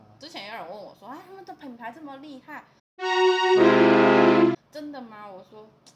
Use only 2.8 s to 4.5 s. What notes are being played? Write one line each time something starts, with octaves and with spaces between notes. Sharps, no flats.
F#4 A#5
C3 G#3 E4 F4